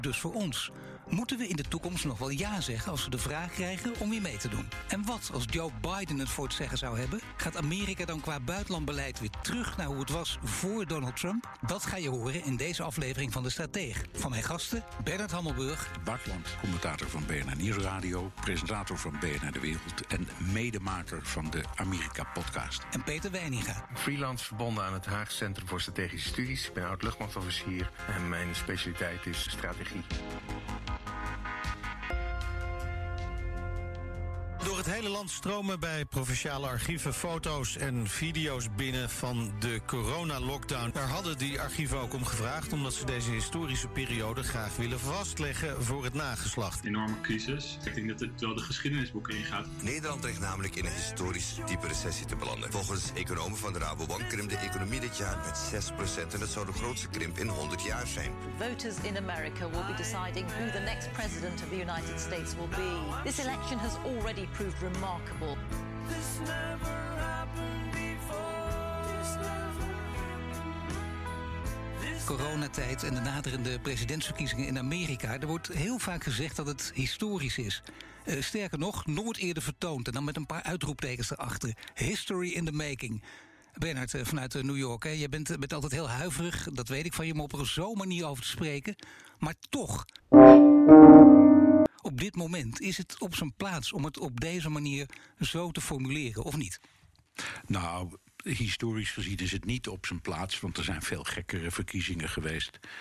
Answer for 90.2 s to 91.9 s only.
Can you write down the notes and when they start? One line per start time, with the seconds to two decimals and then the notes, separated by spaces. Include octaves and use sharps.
90.33 C3 D4
90.88 D#3 D#4
91.02 D4
91.07 C4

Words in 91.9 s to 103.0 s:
op dit moment is het op zijn plaats om het op deze manier zo te formuleren, of niet? Nou, historisch gezien is het niet op zijn plaats, want er zijn veel gekkere verkiezingen geweest